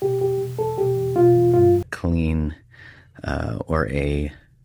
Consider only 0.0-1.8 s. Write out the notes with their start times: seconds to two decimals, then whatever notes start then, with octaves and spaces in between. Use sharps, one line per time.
0.02 B2 G4
0.21 E2 G4
0.40 B2
0.58 E2 A4
0.78 B2 G4
0.97 E2
1.16 B2 F4
1.35 E2
1.54 G2 F4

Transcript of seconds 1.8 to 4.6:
clean, uh, or a